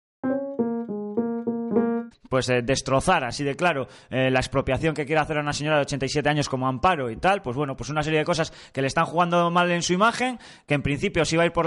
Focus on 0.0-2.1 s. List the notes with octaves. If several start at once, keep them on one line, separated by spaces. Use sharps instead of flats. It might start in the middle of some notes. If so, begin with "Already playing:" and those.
C4
C#4
A#3
G#3
A#3
A#3
G#3
A#3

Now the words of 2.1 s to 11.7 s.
pues eh, destrozar así de claro eh, la expropiación que quiere hacer a una señora de 87 años como Amparo y tal, pues bueno, pues una serie de cosas que le están jugando mal en su imagen, que en principio se iba a ir por